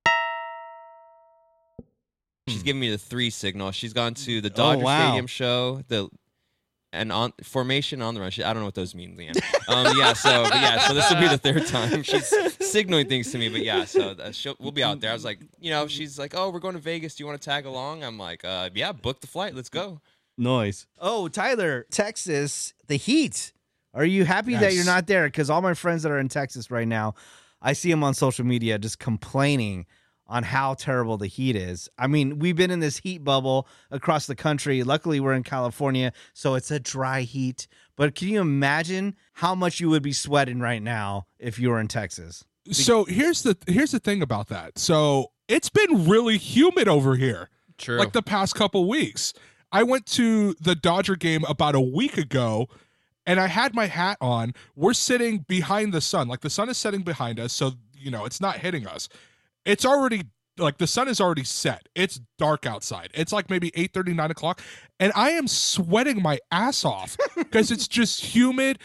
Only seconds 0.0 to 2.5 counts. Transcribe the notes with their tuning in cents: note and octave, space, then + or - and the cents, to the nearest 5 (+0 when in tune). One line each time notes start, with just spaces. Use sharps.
E5 +0 A#5 +0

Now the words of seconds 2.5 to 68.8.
She's giving me the three signal. She's gone to the Dodger wow. Stadium show. The and on formation on the run. She- I don't know what those mean, Leanne. Um, yeah. So, but yeah. So this will be the third time she's signaling things to me. But yeah. So uh, she'll, we'll be out there. I was like, you know, she's like, oh, we're going to Vegas. Do you want to tag along? I'm like, uh, yeah, book the flight. Let's go. Noise. Oh, Tyler, Texas, the heat. Are you happy that you're not there? Because all my friends that are in Texas right now, I see them on social media just complaining on how terrible the heat is. I mean, we've been in this heat bubble across the country. Luckily, we're in California, so it's a dry heat. But can you imagine how much you would be sweating right now if you were in Texas? So here's the here's the thing about that. So it's been really humid over here. True. like the past couple weeks. I went to the Dodger game about a week ago and I had my hat on. We're sitting behind the sun. Like the sun is setting behind us, so you know, it's not hitting us. It's already like the sun is already set. It's dark outside. It's like maybe 8 9 o'clock. And I am sweating my ass off because it's just humid.